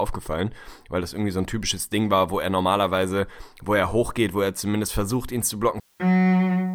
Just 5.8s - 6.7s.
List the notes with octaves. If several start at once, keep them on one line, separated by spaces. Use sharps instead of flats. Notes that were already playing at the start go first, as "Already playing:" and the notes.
F#3